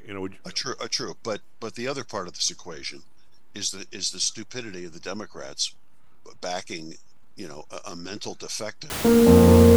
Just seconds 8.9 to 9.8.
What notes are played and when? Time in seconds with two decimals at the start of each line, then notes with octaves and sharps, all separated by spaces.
9.04 A#3
9.26 F2
9.47 A#3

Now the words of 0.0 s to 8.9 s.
You know, you- A true, a true. But but the other part of this equation is the is the stupidity of the Democrats backing, you know, a, a mental defective.